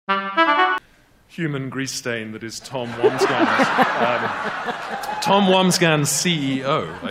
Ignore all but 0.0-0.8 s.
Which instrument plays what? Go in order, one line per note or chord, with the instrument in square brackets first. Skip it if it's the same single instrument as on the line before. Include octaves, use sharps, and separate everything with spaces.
[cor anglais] G3
E4
D4
F#4